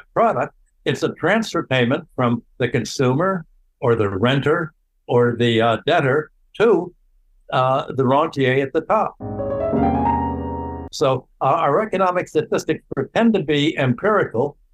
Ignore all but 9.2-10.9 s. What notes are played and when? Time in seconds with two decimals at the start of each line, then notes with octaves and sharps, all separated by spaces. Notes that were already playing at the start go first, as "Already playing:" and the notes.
Already playing: A#1 G#2 C4
9.39 C#5
9.50 C#5
9.60 E5
9.72 E2 C3 G3 A#3 C#4 F5
9.83 G5
9.95 G#5
10.05 A#5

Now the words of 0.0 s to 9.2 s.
product. It's a transfer payment from the consumer or the renter or the uh, debtor to uh, the rentier at the top.